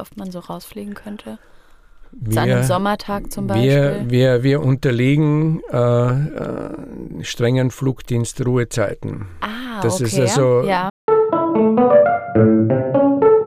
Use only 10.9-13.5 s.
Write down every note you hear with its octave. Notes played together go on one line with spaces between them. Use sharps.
A4
E4
A3
B3
D5
F5
A2
C3
C#4
A4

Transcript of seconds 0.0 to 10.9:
oft man so rausfliegen könnte? Wir, an einem Sommertag zum Beispiel? Wir, wir, wir unterliegen äh, äh, strengen Flugdienstruhezeiten. Ah, das okay. Ist also, ja.